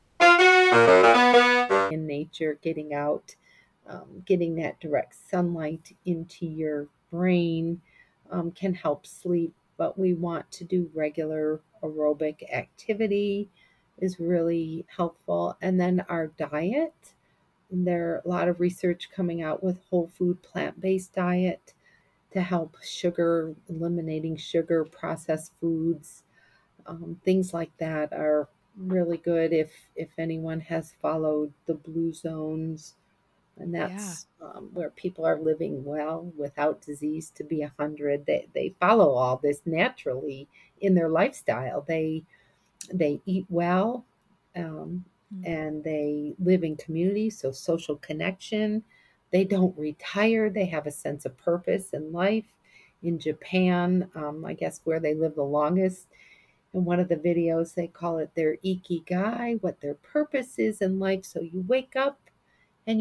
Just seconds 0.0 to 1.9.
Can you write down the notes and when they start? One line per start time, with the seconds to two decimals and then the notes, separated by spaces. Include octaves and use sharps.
0.21 F4
0.39 F#4
0.72 A#2
0.86 F#2
1.02 A#2
1.14 B3
1.33 B3
1.70 G2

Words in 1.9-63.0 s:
in nature, getting out, um, getting that direct sunlight into your brain um, can help sleep but we want to do regular aerobic activity is really helpful. And then our diet, there are a lot of research coming out with whole food plant based diet to help sugar, eliminating sugar, processed foods, um, things like that are really good if if anyone has followed the blue zones and that's yeah. um, where people are living well without disease to be a hundred. They they follow all this naturally in their lifestyle. They they eat well, um, mm-hmm. and they live in community, so social connection. They don't retire. They have a sense of purpose in life. In Japan, um, I guess where they live the longest, in one of the videos, they call it their ikigai, what their purpose is in life. So you wake up and